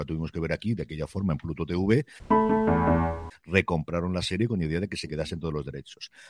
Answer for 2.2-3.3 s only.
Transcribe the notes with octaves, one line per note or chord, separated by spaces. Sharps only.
A3 B5
A3
E2
E2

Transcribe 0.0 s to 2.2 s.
tuvimos que ver aquí, de aquella forma en Pluto TV,